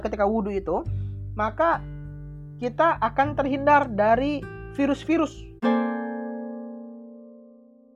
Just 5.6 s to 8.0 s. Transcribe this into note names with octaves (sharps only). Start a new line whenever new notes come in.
A#3 C4 A4 C5 D5 G#5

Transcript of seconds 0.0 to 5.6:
ketika wudhu itu, maka kita akan terhindar dari virus-virus,